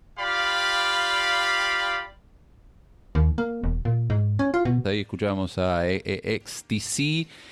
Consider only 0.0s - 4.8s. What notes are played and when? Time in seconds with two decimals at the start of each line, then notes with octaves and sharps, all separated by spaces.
0.19 F4 G4 D5 F5 B5
3.15 D#2
3.38 A#3
3.64 E1
3.85 A#2
4.10 G#2
4.39 C#4
4.54 F4
4.65 B2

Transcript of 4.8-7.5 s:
Ahí escuchábamos a E- E- XTC